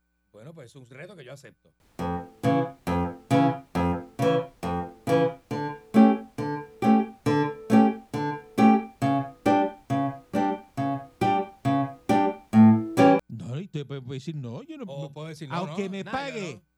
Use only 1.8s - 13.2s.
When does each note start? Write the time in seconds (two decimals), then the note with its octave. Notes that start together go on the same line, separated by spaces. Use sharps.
1.99 F2
2.43 C#3 E3
2.87 F2
3.31 C#3 E3
3.75 F2
4.19 C#3 E3
4.63 F2
5.07 C#3 E3
5.51 D3
5.94 A3 C#4 G4
6.38 D3
6.82 A3 C#4 G4
7.26 D3
7.70 A3 C#4 G4
8.14 D3
8.58 A3 C#4 G4
9.02 C#3
9.46 G3 D4 G4
9.90 C#3
10.33 G3 D4 G4
10.77 C#3
11.21 G3 D4 G4
11.65 C#3
12.09 G3 D4 G4
12.53 A2
12.97 E3 G3 C#4 G4